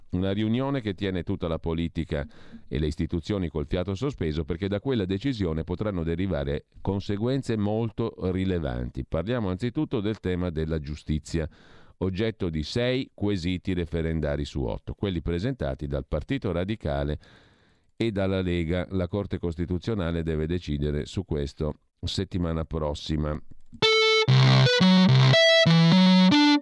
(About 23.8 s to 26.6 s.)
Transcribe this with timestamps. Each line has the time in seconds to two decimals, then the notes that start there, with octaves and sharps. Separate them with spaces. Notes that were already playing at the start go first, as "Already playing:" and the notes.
23.83 A4
24.28 C2
24.66 B4
24.81 F#3
25.09 C2
25.33 E5
25.66 E3
25.92 F#3
26.32 D4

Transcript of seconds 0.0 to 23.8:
Una riunione che tiene tutta la politica e le istituzioni col fiato sospeso perché da quella decisione potranno derivare conseguenze molto rilevanti. Parliamo anzitutto del tema della giustizia oggetto di sei quesiti referendari su otto, quelli presentati dal Partito Radicale e dalla Lega. La Corte Costituzionale deve decidere su questo settimana prossima.